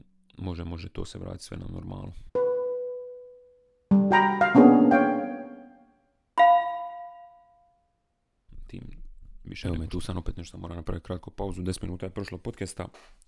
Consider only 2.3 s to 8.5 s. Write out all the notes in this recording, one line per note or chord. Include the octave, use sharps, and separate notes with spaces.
B4
G3
F#4 G5 A#5 B5
F5
A#3 B3 C#4 D4 G#4
C#5 F5 G5
F5 B5